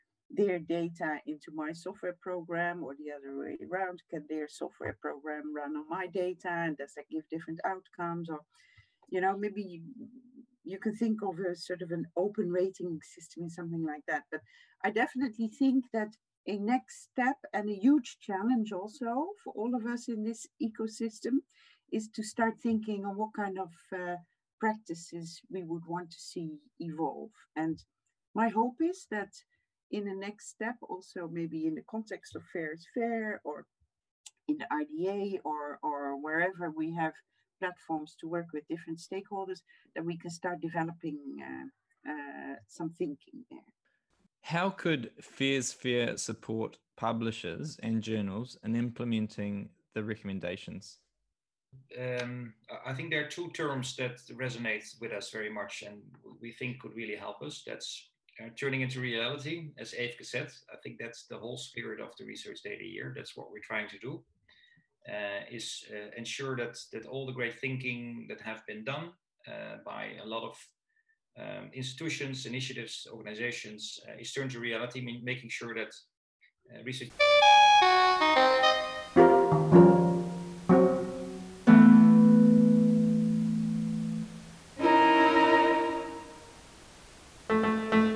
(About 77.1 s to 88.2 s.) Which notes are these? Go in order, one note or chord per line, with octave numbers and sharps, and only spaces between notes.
D5
G#5
F#4
D#4
C4
D#5
C4 F4 G4 A#4
D#3
F3 G3 C#4 F4 A#4
F#3 C4 F#4
E3 A3 B3
C#4 D#4 E4 A#4 A#5
A3
A3
A3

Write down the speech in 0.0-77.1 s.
their data into my software program or the other way around? Can their software program run on my data and does that give different outcomes? Or, you know, maybe you, you can think of a sort of an open rating system and something like that. But I definitely think that a next step and a huge challenge also for all of us in this ecosystem is to start thinking on what kind of uh, practices we would want to see evolve. And my hope is that in the next step, also maybe in the context of FAIRsFAIR or in the RDA or, or wherever we have platforms to work with different stakeholders, that we can start developing uh, uh, some thinking there. How could FAIRsFAIR support publishers and journals in implementing the recommendations? Um, I think there are two terms that resonate with us very much and we think could really help us. That's uh, turning into reality, as Eefke said. I think that's the whole spirit of the research data year. That's what we're trying to do, is uh, ensure that, that all the great thinking that have been done uh, by a lot of um, institutions, initiatives, organizations uh, is turned to reality, making sure that uh, research